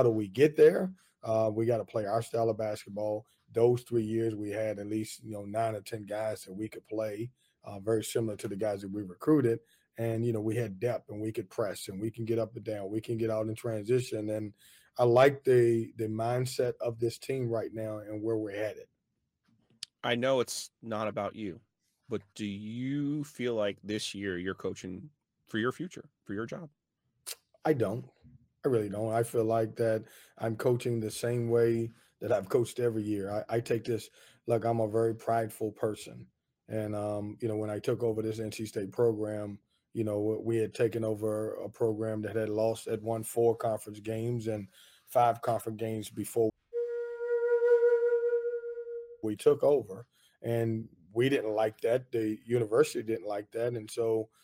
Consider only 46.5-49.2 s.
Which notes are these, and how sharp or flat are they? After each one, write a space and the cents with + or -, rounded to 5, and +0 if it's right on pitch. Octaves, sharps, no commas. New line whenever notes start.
A#4 +30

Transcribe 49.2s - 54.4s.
we took over. And we didn't like that. The university didn't like that. And so